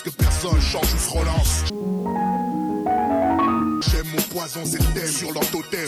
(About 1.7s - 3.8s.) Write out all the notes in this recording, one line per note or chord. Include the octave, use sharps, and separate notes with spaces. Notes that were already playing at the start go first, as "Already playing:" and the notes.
Already playing: G#3
F#3
A#3
A#5
F#3 G#5
B3
D#3
G#3
A#3 F#5
G#5
C#4
E5
E4 F#5
A#5
A#2 C#6
D#6
D#3